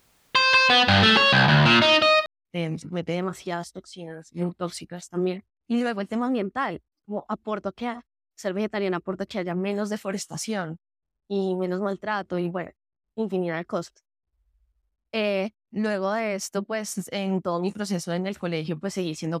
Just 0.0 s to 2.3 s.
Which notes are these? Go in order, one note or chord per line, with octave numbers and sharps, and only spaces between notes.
C5
C5
B3
G2
A3
C#5
C2
D2
A#2
D#4
D#5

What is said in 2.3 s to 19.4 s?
te mete demasiadas toxinas, muy tóxicas también. Y luego el tema ambiental, como aporto que ser vegetariana aporta que haya menos deforestación y menos maltrato y bueno, infinidad de cosas. Eh, luego de esto, pues en todo mi proceso en el colegio, pues seguí siendo